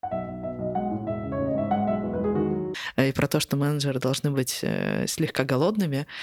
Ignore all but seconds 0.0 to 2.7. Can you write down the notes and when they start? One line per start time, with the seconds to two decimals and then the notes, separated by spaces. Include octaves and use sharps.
0.03 F#5
0.11 B1 E5
0.28 B1
0.43 B2 E5
0.59 B1 D#5
0.75 G#3 F#5
0.91 A2
1.07 E1 E5
1.23 C#3
1.32 C#5
1.39 A1
1.46 D#5
1.55 G#2 E5
1.71 G#3 F#5
1.86 B1 E5
2.03 E2
2.13 B4
2.18 G#3
2.24 G#4
2.34 D#3 F#4
2.50 F#3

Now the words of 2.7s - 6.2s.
э, и про то, что менеджеры должны быть э, слегка голодными.